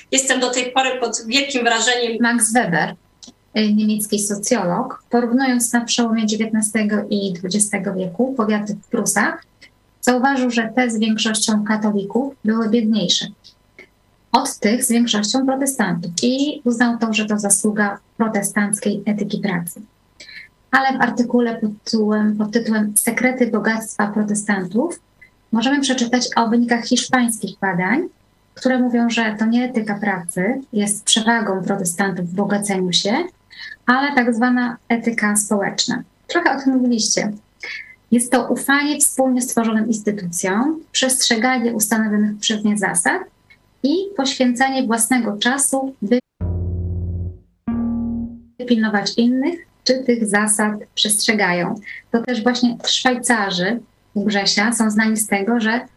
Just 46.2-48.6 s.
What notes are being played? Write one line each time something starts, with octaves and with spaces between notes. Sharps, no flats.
G#1 F2
D#1 A#3